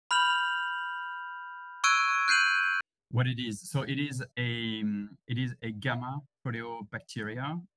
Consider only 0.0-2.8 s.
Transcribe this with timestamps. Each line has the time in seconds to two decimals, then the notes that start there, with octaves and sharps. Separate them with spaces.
0.11 B5 F6 G6 F7 F#7
1.84 C#6 E6 F#6 G#6 D7 D#7
2.28 F#6 G6 C7 D#7 F#7